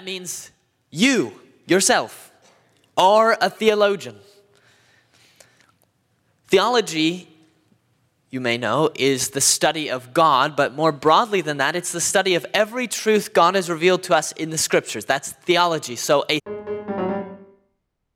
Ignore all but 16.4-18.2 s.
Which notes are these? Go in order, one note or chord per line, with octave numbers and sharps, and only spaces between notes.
G#3
G#3
G3
F#3
G3